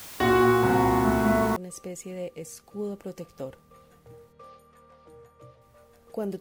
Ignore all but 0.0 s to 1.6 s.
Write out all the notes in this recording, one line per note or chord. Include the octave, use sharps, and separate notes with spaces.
A#2 F#4 F#5
A#2
C2
A#2
A3
A3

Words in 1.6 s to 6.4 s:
una especie de escudo protector. Cuando